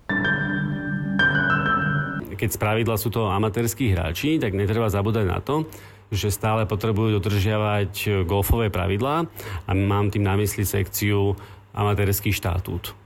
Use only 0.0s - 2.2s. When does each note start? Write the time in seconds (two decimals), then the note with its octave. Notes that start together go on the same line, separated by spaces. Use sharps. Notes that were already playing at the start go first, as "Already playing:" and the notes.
0.09 G3 D4 A6
0.25 D3 G6
0.41 G3 D4
0.56 D3
0.72 G3 D4
0.87 D3
1.03 G3 C#4
1.19 D3 G6
1.34 G3 C#4 F#6
1.50 D3 E6
1.65 G3 C#4 G6
1.82 D3
1.96 G3 C#4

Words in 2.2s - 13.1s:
keď z pravidla sú to amatérskí hráči, tak netreba zabúdať na to, že stále potrebujú dodržiavať golfové pravidlá a mám tým na mysli sekciu amatérský štatút.